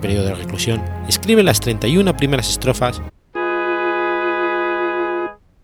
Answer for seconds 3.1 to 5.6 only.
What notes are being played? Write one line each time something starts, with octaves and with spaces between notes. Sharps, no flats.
G#3 F4 G#4 B4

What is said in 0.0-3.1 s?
periodo de reclusión, escribe las 31 primeras estrofas